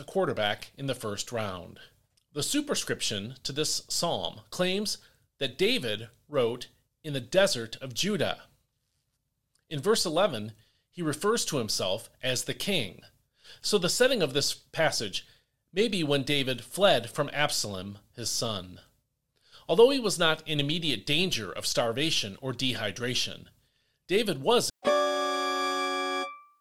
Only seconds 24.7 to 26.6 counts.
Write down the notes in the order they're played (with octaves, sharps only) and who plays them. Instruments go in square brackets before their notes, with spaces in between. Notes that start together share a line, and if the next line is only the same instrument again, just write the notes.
[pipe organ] C#4 F#4 G#6 [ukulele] C#5 D5 [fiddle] D6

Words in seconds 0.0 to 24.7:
a quarterback in the first round. The superscription to this psalm claims that David wrote in the desert of Judah. In verse 11, he refers to himself as the king. So the setting of this passage may be when David fled from Absalom, his son. Although he was not in immediate danger of starvation or dehydration, David was